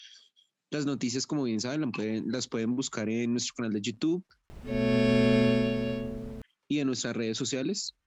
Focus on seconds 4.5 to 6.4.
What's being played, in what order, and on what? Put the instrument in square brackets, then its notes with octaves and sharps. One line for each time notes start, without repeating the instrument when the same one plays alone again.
[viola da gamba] B2 A3 C#5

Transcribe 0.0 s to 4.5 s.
Las noticias, como bien saben, las pueden, las pueden buscar en nuestro canal de YouTube